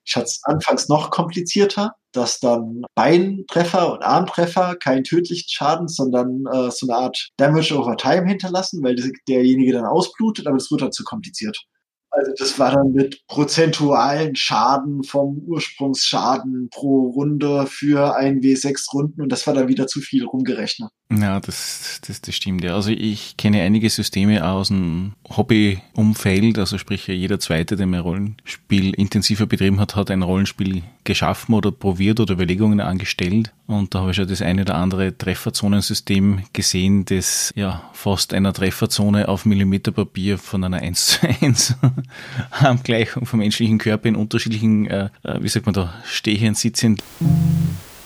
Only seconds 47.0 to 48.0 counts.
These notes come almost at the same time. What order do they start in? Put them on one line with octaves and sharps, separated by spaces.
E3 C#3 F#2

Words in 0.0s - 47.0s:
Ich hatte es anfangs noch komplizierter, dass dann Beintreffer und Armtreffer keinen tödlichen Schaden, sondern äh, so eine Art Damage over Time hinterlassen, weil derjenige dann ausblutet, aber das wird dann zu kompliziert. Also das war dann mit prozentualen Schaden vom Ursprungsschaden pro Runde für ein W6 Runden und das war dann wieder zu viel rumgerechnet. Ja, das, das, das stimmt ja. Also ich kenne einige Systeme aus dem Hobby-Umfeld, also sprich jeder Zweite, der ein Rollenspiel intensiver betrieben hat, hat ein Rollenspiel geschaffen oder probiert oder Überlegungen angestellt. Und da habe ich ja das eine oder andere Trefferzonensystem gesehen, das ja fast einer Trefferzone auf Millimeterpapier von einer 1 zu 1 am Gleichung vom menschlichen Körper in unterschiedlichen, äh, äh, wie sagt man da, stehend, sitzend,